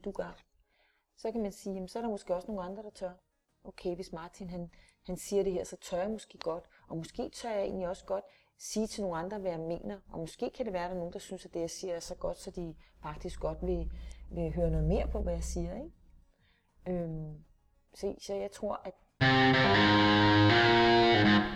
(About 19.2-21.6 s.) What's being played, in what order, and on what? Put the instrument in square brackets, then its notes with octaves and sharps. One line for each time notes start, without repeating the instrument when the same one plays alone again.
[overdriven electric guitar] C3
C3
G2
G#2
A#2
G#2
G#2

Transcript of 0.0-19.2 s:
du gør, så kan man sige, jamen, så er der måske også nogle andre, der tør. Okay, hvis Martin han, han siger det her, så tør jeg måske godt. Og måske tør jeg egentlig også godt sige til nogle andre, hvad jeg mener. Og måske kan det være, at der er nogen, der synes, at det, jeg siger, er så godt, så de faktisk godt vil, vil høre noget mere på, hvad jeg siger. Ikke? Øhm, så, så jeg tror, at